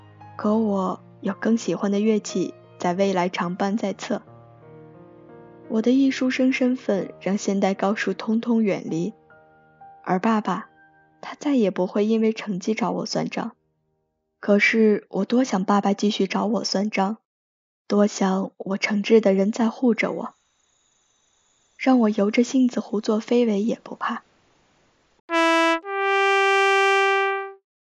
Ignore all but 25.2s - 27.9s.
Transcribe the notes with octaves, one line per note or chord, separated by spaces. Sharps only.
E4
G4